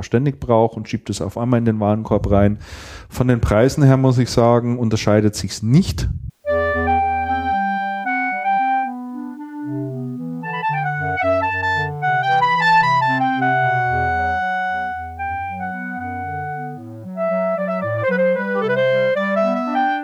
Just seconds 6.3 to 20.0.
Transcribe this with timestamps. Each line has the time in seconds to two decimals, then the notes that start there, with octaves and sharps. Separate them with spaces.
6.46 E2 D5
6.73 E2
6.86 G5
6.99 E2
7.26 C4 G5
7.52 G3
7.79 G3
8.05 C4 F#5
8.31 G3
8.45 G5
8.58 C4
8.85 B3
9.11 D4
9.37 D4
9.64 C3
9.90 B3
10.16 E3
10.43 D3 A5
10.53 B5
10.63 A5
10.69 D3 G5
10.83 F#5
10.96 F#2
11.17 F#5
11.22 F#2 E5
11.42 A5
11.49 F#2
11.62 A5
11.75 D3
12.02 C3 F#5
12.22 G5
12.27 E3
12.41 B5
12.55 E3
12.60 A5
12.81 C3 B5
13.00 A5
13.07 C4
13.20 G5
13.34 C3
13.41 F#5
13.60 B2
13.86 E2
14.12 F#3
14.40 F#3
14.66 E2
14.92 E2
15.19 F#2 G5
15.45 F#3
15.58 F#5
15.71 B3
15.98 F#2 F#5
16.24 D3
16.51 B3
16.77 A2
17.04 F#3
17.17 E5
17.30 F#3
17.56 F#3 D5
17.68 E5
17.80 A2 D5
17.96 D5
18.03 C5
18.09 F#3 B4
18.17 C5
18.35 G3 B4
18.54 G4
18.61 C3 A4
18.68 B4
18.76 C5
18.88 G3
19.15 G3 D5
19.35 E5
19.42 B3
19.55 E5
19.67 D4
19.75 G5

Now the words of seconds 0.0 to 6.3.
ständig brauche und schiebt es auf einmal in den Warenkorb rein. Von den Preisen her muss ich sagen, unterscheidet sich's nicht